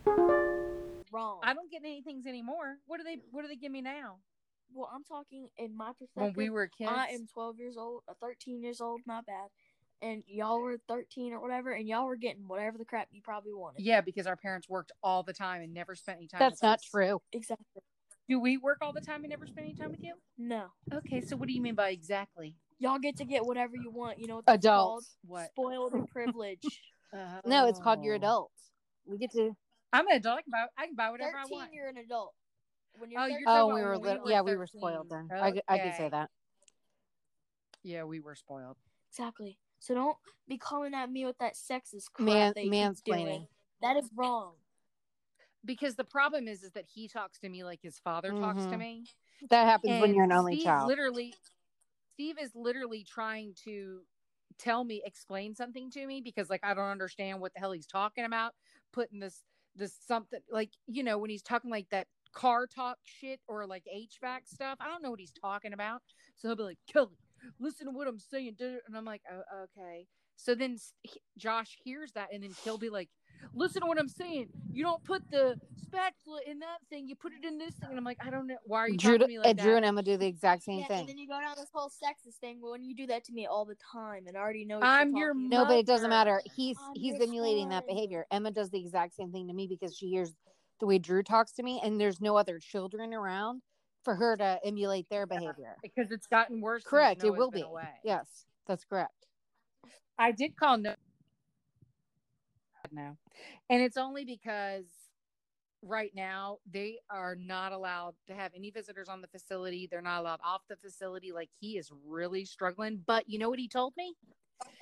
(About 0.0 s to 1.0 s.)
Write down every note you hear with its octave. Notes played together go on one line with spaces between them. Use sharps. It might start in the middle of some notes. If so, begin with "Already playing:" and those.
G#4
F4
D5